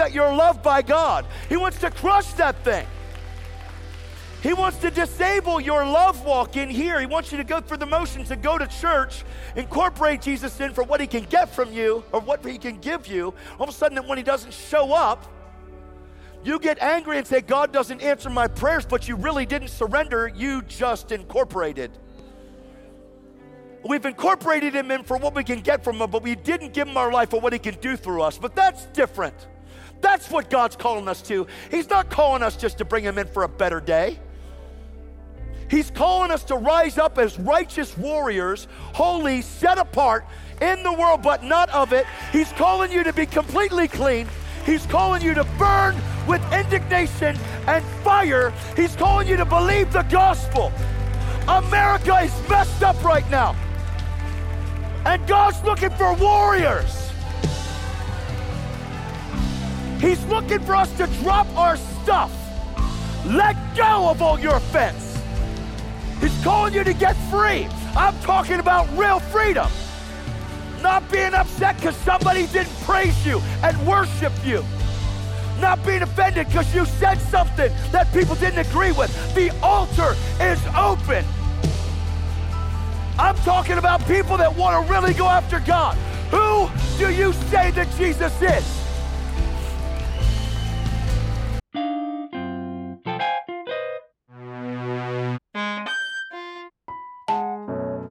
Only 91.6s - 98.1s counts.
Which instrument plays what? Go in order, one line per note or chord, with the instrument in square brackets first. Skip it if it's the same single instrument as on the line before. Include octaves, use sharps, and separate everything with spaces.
[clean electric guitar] D4 D#4 F5
F#2 C4 F4
B1 F3 A4 G5 A5
C5 F5 G5 G#5
F4
B4 C5 D#5
[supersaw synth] B2
[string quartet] G#3
G6
F4
[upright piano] B5
[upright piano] G#3 [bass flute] F#5 [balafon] A5
[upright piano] F#2 B2 A3 [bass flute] C#5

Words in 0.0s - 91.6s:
that you're loved by God. He wants to crush that thing. He wants to disable your love walk in here. He wants you to go through the motions to go to church, incorporate Jesus in for what he can get from you or what he can give you. All of a sudden, when he doesn't show up, you get angry and say, God doesn't answer my prayers, but you really didn't surrender. You just incorporated. We've incorporated him in for what we can get from him, but we didn't give him our life for what he can do through us. But that's different. That's what God's calling us to. He's not calling us just to bring him in for a better day. He's calling us to rise up as righteous warriors, holy, set apart in the world, but not of it. He's calling you to be completely clean. He's calling you to burn with indignation and fire. He's calling you to believe the gospel. America is messed up right now. And God's looking for warriors. He's looking for us to drop our stuff. Let go of all your offense. He's calling you to get free. I'm talking about real freedom. Not being upset because somebody didn't praise you and worship you. Not being offended because you said something that people didn't agree with. The altar is open. I'm talking about people that want to really go after God. Who do you say that Jesus is?